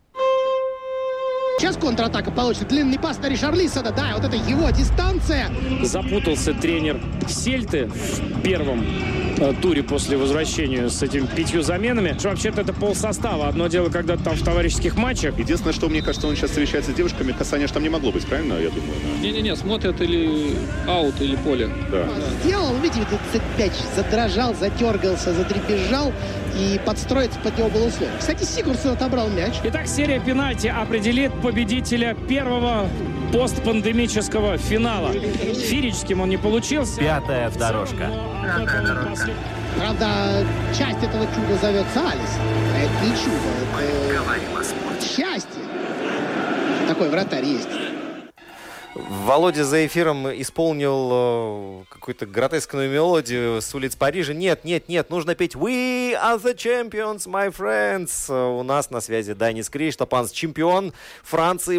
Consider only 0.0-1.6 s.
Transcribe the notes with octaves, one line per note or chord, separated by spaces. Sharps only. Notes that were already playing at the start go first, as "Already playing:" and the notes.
C5
C5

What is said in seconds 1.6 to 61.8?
сейчас контратака получится. Длинный пас на Ришарлисона. Да, вот это его дистанция. Запутался тренер Сельты в первом Э, туре после возвращения с этими пятью заменами. Вообще-то это пол состава. Одно дело, когда там в товарищеских матчах. Единственное, что мне кажется, он сейчас встречается с девушками, касания там не могло быть, правильно, я думаю? Не-не-не, смотрят или аут, или поле. Да. Сделал, видите, опять задрожал, затергался, задребезжал и подстроиться под него было условие. Кстати, Сигурсон отобрал мяч. Итак, серия пенальти определит победителя первого постпандемического финала. Фирическим он не получился. Пятая дорожка. Пятая дорожка. Правда, часть этого чуда зовется Алис. А это не чудо, это счастье. Такой вратарь есть. Володя за эфиром исполнил э, какую-то гротескную мелодию с улиц Парижа. Нет, нет, нет, нужно петь We are the champions, my friends. У нас на связи Дайнис Криштопанс, чемпион Франции